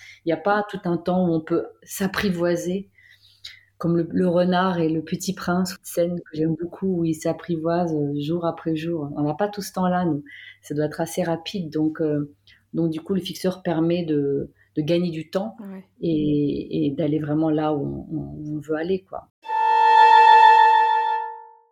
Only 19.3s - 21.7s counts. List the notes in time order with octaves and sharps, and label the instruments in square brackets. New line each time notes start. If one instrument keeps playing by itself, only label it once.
[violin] A#4 A5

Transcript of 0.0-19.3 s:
Il n'y a pas tout un temps où on peut s'apprivoiser, comme le, renard et le petit prince, scène que j'aime beaucoup, où ils s'apprivoisent jour après jour. On n'a pas tout ce temps-là, nous. Ça doit être assez rapide. Donc, euh, donc du coup, le fixeur permet de, de gagner du temps et, d'aller vraiment là où on, veut aller quoi.